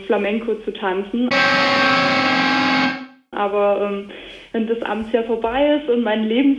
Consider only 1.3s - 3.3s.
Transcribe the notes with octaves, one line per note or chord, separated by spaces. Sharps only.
C4 C#4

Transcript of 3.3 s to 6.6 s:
Aber ähm, wenn das Amtsjahr vorbei ist und mein Leben